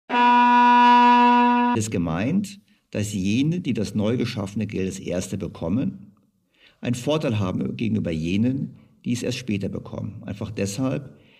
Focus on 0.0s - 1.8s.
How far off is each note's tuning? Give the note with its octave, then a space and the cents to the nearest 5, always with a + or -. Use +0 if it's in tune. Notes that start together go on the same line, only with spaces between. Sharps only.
B3 -30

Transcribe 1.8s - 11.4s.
ist gemeint, dass jene, die das neu geschaffene Geld das erste bekommen, einen Vorteil haben gegenüber jenen, die es erst später bekommen. Einfach deshalb,